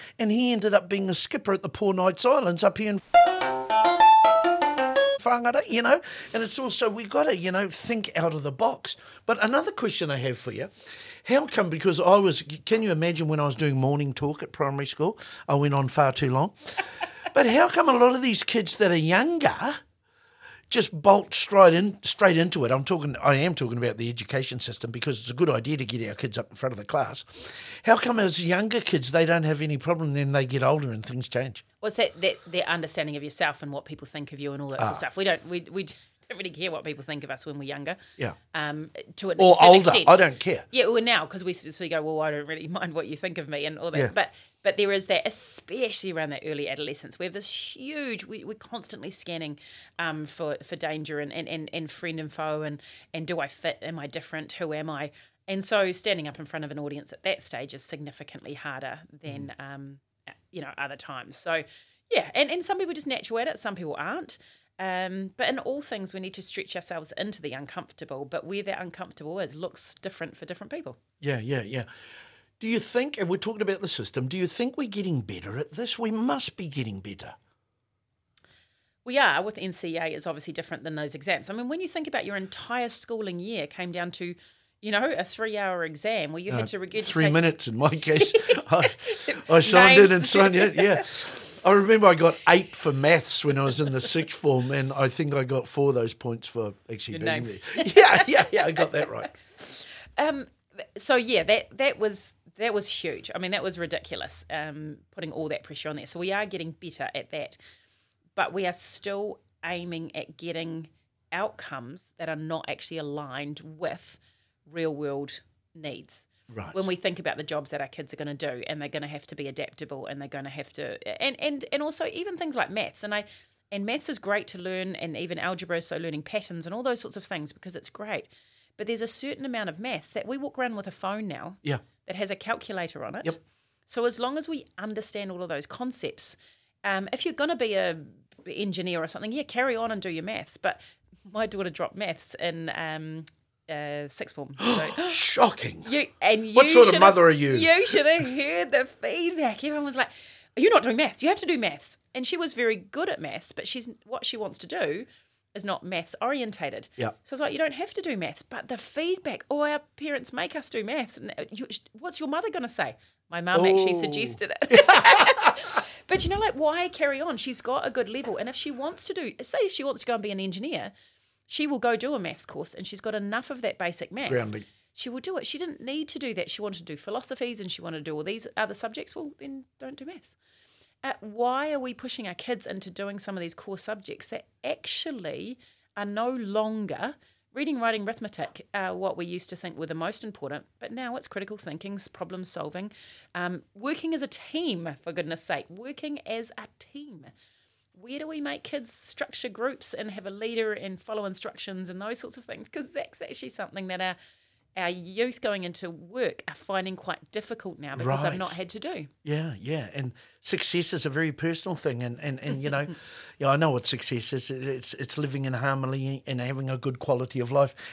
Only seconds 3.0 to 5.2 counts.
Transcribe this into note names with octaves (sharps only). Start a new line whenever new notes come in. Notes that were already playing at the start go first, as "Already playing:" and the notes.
F5
F#4
C3
A3
F4
A5
E5
F4
D4
C4
C#5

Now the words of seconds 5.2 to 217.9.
Whangārei, you know. And it's also, we've got to, you know, think out of the box. But another question I have for you. How come? Because I was, can you imagine when I was doing morning talk at primary school? I went on far too long. But how come a lot of these kids that are younger, just bolt straight in straight into it. I'm talking I am talking about the education system because it's a good idea to get our kids up in front of the class. How come as younger kids they don't have any problem then they get older and things change? Was that, that their understanding of yourself and what people think of you and all that sort Ah. of stuff? We don't we we don't really care what people think of us when we're younger. Yeah. Um, to an Or older. extent. I don't care. Yeah, well now because we we go, well, I don't really mind what you think of me and all that. Yeah. But but there is that, especially around that early adolescence, we have this huge. We, we're constantly scanning um, for for danger and, and, and, and friend and foe and and do I fit? Am I different? Who am I? And so standing up in front of an audience at that stage is significantly harder than Mm. um, you know other times. So yeah, and, and some people just natural at it, some people aren't. Um, but in all things, we need to stretch ourselves into the uncomfortable. But where that uncomfortable is looks different for different people. Yeah, yeah, yeah. Do you think, and we're talking about the system, do you think we're getting better at this? We must be getting better. We are with NCEA is obviously different than those exams. I mean, when you think about your entire schooling year came down to, you know, a three-hour exam where you had to regurgitate Uh, Three minutes in my case. I, I signed in and signed it, yeah. I remember I got eight for maths when I was in the sixth form, and I think I got four of those points for actually Your being name. there. Yeah, yeah, yeah, I got that right. Um, so yeah, that that was that was huge. I mean, that was ridiculous. Um, putting all that pressure on there. So we are getting better at that, but we are still aiming at getting outcomes that are not actually aligned with real world needs. Right. When we think about the jobs that our kids are going to do, and they're going to have to be adaptable, and they're going to have to, and and and also even things like maths, and I. And maths is great to learn, and even algebra, so learning patterns and all those sorts of things because it's great. But there's a certain amount of maths that we walk around with a phone now Yeah. that has a calculator on it. Yep. So as long as we understand all of those concepts, um, if you're going to be a engineer or something, yeah, carry on and do your maths. But my daughter dropped maths in um, uh, sixth form. So Shocking. you and you What sort of mother are you? You should have heard the feedback. Everyone was like, "You're not doing maths. You have to do maths." And she was very good at maths, but she's what she wants to do is not maths orientated. Yeah. So it's like you don't have to do maths, but the feedback. Oh, our parents make us do maths. And uh, you, what's your mother going to say? My mum actually suggested it. but you know, like, why carry on? She's got a good level, and if she wants to do, say, if she wants to go and be an engineer, she will go do a maths course, and she's got enough of that basic maths Grounding. she will do it. She didn't need to do that. She wanted to do philosophies and she wanted to do all these other subjects. Well, then don't do maths. Uh, why are we pushing our kids into doing some of these core subjects that actually are no longer reading, writing, arithmetic, uh, what we used to think were the most important, but now it's critical thinking, problem solving, um, working as a team, for goodness sake, working as a team where do we make kids structure groups and have a leader and follow instructions and those sorts of things? Because that's actually something that our our youth going into work are finding quite difficult now because Right. they've not had to do. Yeah, yeah, and success is a very personal thing, and and, and you know, yeah, I know what success is. It's it's living in harmony and having a good quality of life.